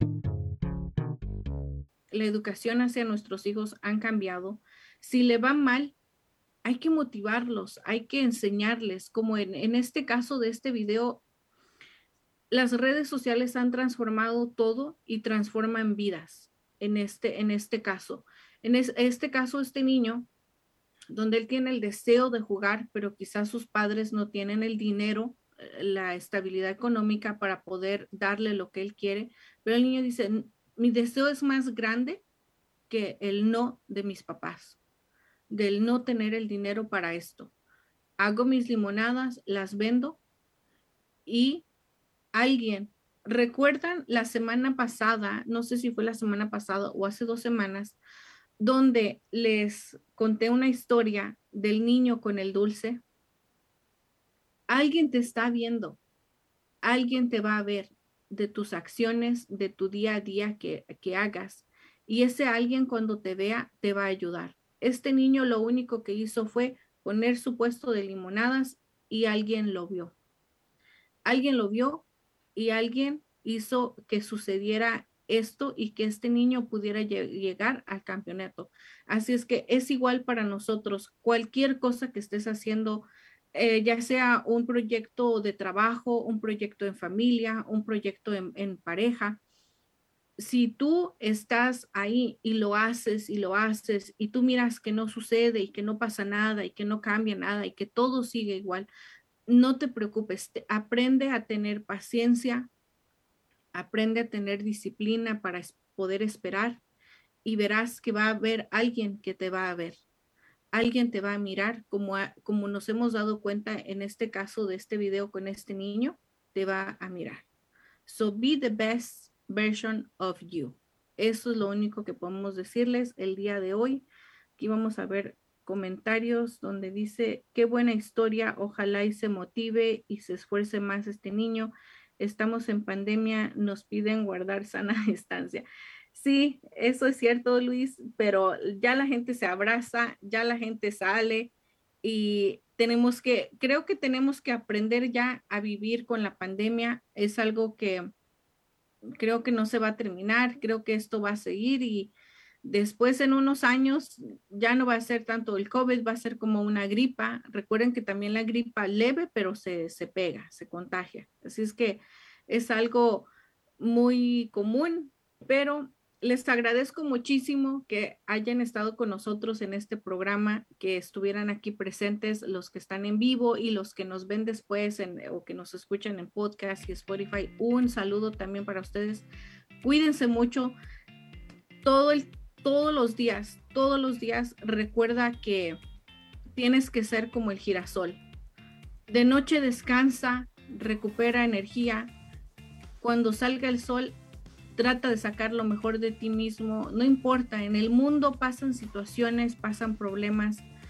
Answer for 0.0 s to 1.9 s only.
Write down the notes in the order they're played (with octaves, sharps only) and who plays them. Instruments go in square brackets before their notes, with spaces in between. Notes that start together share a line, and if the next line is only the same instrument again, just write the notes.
[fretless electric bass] A2 D#3 D4
F2 G#2 C#3
D#1 A#1 C#3 F3
B2 D3 D#3
G1
C#2